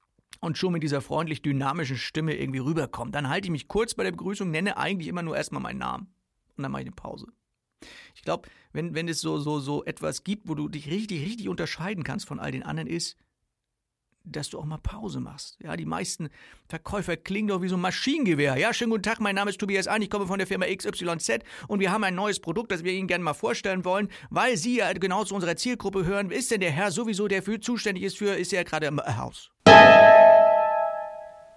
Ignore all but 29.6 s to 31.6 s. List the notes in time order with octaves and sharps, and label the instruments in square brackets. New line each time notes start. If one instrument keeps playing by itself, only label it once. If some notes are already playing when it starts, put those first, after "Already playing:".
[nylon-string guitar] D#5 [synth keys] E5 G#5 A5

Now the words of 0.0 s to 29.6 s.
und schon mit dieser freundlich dynamischen Stimme irgendwie rüberkomme. Dann halte ich mich kurz bei der Begrüßung, nenne eigentlich immer nur erstmal meinen Namen und dann mache ich eine Pause. Ich glaube, wenn, wenn es so, so, so etwas gibt, wo du dich richtig, richtig unterscheiden kannst von all den anderen, ist, dass du auch mal Pause machst. Ja, die meisten Verkäufer klingen doch wie so ein Maschinengewehr. Ja, schönen guten Tag, mein Name ist Tobias Ein, ich komme von der Firma XYZ und wir haben ein neues Produkt, das wir Ihnen gerne mal vorstellen wollen, weil Sie ja genau zu unserer Zielgruppe hören. Ist denn der Herr sowieso, der für zuständig ist für, ist er gerade im Haus?